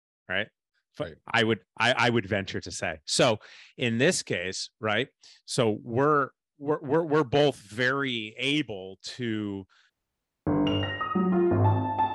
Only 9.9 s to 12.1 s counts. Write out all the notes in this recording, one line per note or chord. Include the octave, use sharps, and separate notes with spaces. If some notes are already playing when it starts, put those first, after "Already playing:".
G1
F7
A#6
D#6
F#3
F4
G#1
A5
A5